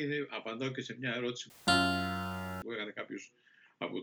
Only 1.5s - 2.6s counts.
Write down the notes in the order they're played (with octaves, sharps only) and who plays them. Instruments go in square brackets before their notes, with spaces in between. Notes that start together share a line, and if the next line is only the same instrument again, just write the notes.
[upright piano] F#2 [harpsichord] F4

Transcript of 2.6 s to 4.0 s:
που έκανε κάποιος από